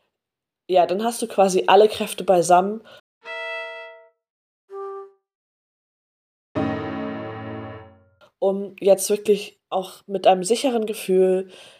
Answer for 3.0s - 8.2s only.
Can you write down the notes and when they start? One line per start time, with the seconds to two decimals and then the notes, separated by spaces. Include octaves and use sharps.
3.22 A#4 E5
4.70 G4
6.55 F#2 A2 D#3 D#5